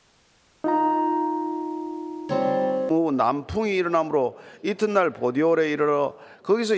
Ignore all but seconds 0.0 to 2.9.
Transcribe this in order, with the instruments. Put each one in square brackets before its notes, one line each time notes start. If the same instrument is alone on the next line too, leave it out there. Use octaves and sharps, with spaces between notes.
[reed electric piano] D#4 F4 A#5
[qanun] G3 C4 C#5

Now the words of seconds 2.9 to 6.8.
후 남풍이 일어나므로 이튿날 보디올에 이르러 거기서